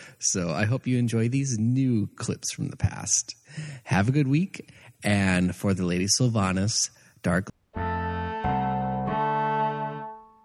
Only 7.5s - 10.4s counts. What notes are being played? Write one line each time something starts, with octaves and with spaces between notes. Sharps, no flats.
F2 A3
C2 F#5
D3 A3 C#6